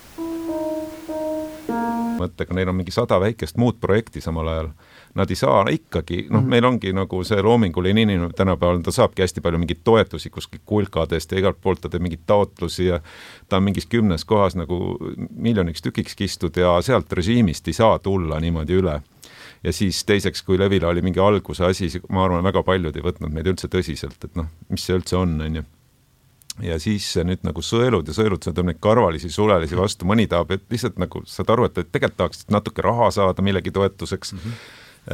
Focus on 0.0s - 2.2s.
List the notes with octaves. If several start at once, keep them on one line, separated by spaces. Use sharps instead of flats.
E4
D#4
D#4
A#3